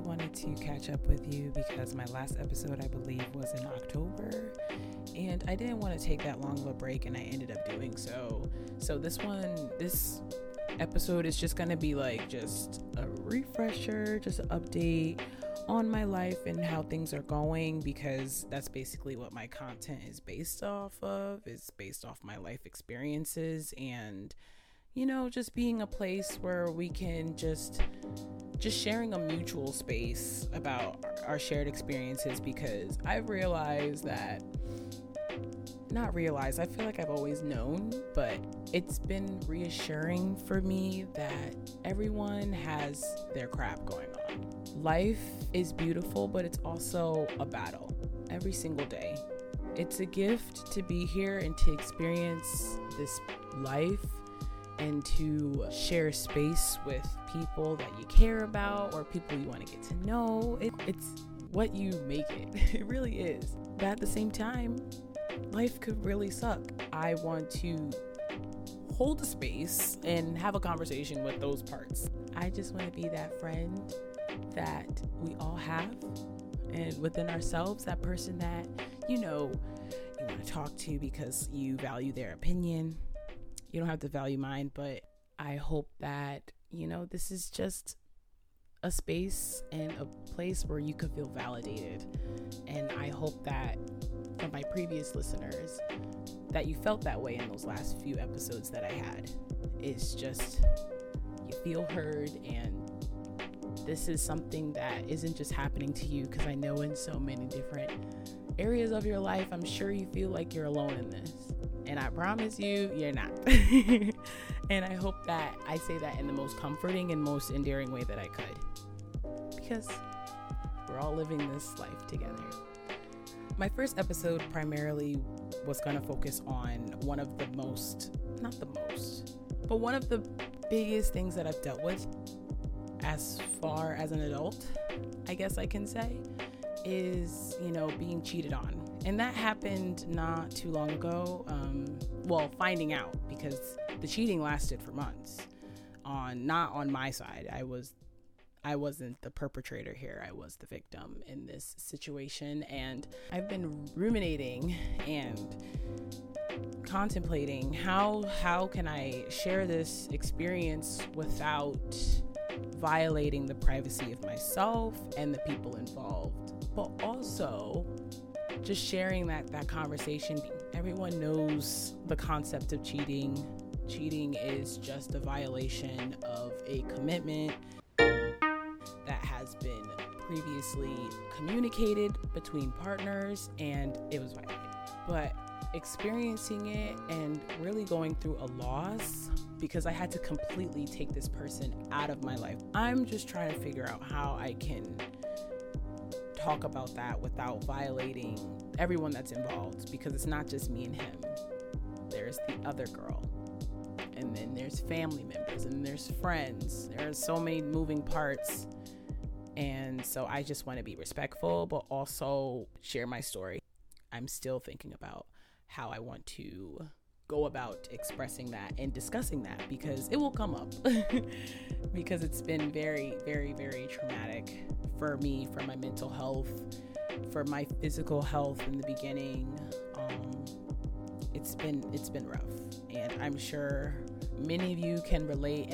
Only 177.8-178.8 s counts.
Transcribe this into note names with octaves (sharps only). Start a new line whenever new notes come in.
B1 A#2 A#4 A6
D#4